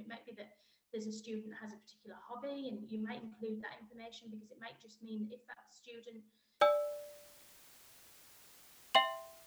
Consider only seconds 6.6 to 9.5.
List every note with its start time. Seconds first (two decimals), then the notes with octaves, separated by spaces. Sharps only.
6.61 D5 G#5 E6
8.95 E5 G5 C6 F#7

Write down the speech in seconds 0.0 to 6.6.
It might be that there's a student that has a particular hobby, and you might include that information because it might just mean that if that student